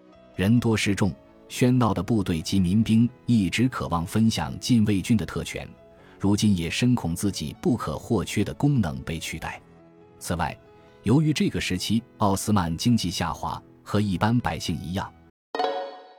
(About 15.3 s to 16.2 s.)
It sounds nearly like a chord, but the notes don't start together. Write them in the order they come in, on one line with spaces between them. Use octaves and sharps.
D#5 F#5 C#5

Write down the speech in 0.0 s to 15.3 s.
人多势众。喧闹的部队及民兵一直渴望分享禁卫军的特权，如今也深恐自己不可或缺的功能被取代。此外，由于这个时期奥斯曼经济下滑，和一般百姓一样，